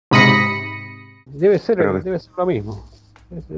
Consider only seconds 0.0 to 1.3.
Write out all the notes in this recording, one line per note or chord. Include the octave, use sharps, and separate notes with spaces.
G#2 C3 B5 D#6 A#6 C#7